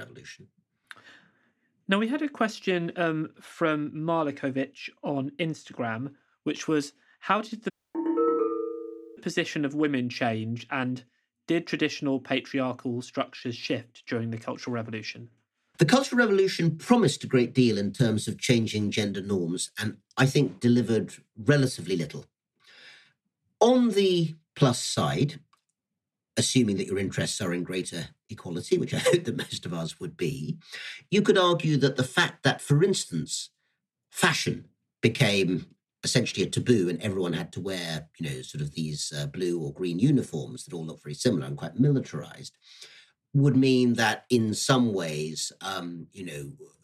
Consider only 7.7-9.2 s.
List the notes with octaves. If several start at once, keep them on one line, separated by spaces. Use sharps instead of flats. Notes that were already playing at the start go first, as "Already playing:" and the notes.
E4
E4
A#4
F4
A4